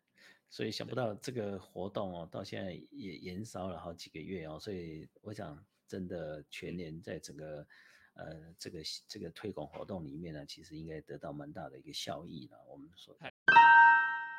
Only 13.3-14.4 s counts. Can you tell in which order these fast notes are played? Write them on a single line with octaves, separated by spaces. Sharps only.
G6 E6 A#5